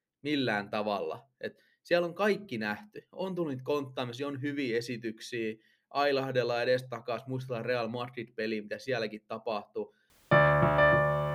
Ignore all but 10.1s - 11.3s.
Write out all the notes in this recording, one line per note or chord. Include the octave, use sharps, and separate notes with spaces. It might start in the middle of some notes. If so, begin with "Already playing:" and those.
D2 D5
D2
D5
D2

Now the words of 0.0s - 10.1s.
millään tavalla. Et siellä on kaikki nähty. On tullut konttaamisia, on hyviä esityksiä, ailahdella edes takaisin, muistellaan Real Madrid-peli, mitä sielläkin tapahtui.